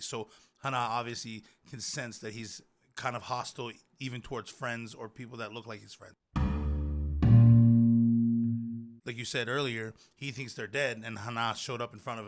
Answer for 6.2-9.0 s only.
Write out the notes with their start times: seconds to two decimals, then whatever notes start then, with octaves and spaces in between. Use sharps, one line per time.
6.36 D2
7.22 A#2